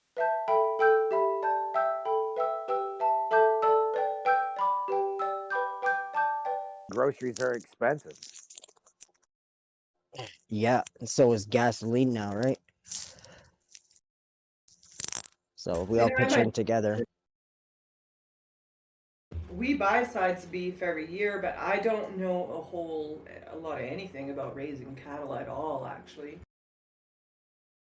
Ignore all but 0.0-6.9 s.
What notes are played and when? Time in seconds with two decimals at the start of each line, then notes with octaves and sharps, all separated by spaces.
0.17 B4 E5 A5 G6
0.48 A4 E5 G5 B5
0.79 A4 G5 E6 G6
1.11 G4 E5 B5
1.43 D5 A5 G6
1.74 E5 G5 E6 G6
2.05 A4 G5 B5
2.36 B4 E5 G5 E6
2.68 G4 B4 G5 E6
2.99 B4 E5 A5
3.31 A4 E5 A5 D6 G6
3.62 A4 D5 A5 E6
3.94 B4 D5 G5
4.25 B4 G5 E6 G6
4.56 D5 B5 D6
4.88 G4 B4 G5
5.19 D5 G5 E6
5.50 B4 G5 B5 D6 G6
5.82 B4 G5 D6 G6
6.14 D5 A5 D6 G6
6.45 B4 D5 G5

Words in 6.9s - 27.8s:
Groceries are expensive. Yeah, and so is gasoline now, right? So we all And I pitch in together. We buy sides beef every year, but I don't know a whole a lot of anything about raising cattle at all, actually.